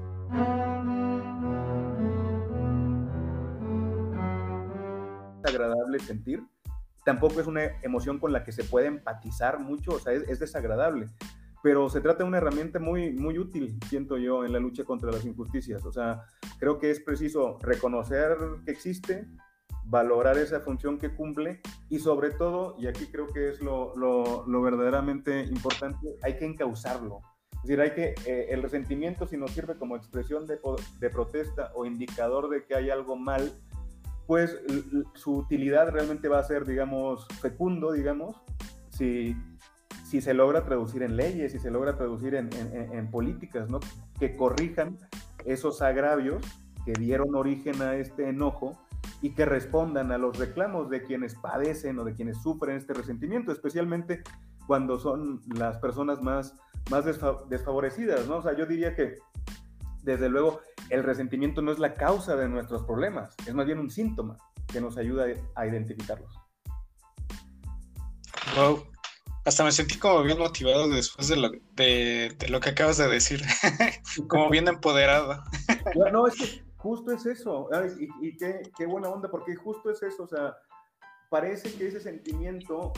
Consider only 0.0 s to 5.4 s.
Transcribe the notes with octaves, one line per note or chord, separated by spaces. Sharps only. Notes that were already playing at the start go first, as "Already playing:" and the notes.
Already playing: F#2
F#2 B3
G2 B3
E2 B2 B3
F#2 A3
E2 B2 B3
E2 C3
F#2 A3
F#2 F#3
G2 G3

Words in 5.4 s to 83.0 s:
agradable sentir, tampoco es una emoción con la que se puede empatizar mucho, o sea, es, es desagradable pero se trata de una herramienta muy, muy útil, siento yo, en la lucha contra las injusticias. O sea, creo que es preciso reconocer que existe, valorar esa función que cumple y sobre todo, y aquí creo que es lo, lo, verdaderamente importante, hay que encauzarlo. Es decir, hay que, eh, el resentimiento si nos sirve como expresión de, de protesta o indicador de que hay algo mal, pues su utilidad realmente va a ser, digamos, fecundo, digamos, si si se logra traducir en leyes, si se logra traducir en, políticas, ¿no? Que corrijan esos agravios que dieron origen a este enojo y que respondan a los reclamos de quienes padecen o de quienes sufren este resentimiento, especialmente cuando son las personas más más desfavorecidas, ¿no? O sea, yo diría que, desde luego, el resentimiento no es la causa de nuestros problemas, es más bien un síntoma que nos ayuda a identificarlos. Wow, hasta me sentí como bien motivado después de lo, de, lo que acabas de decir, como bien empoderado. no, es que justo es eso, y, qué, qué, buena onda, porque justo es eso, o sea, parece que ese sentimiento,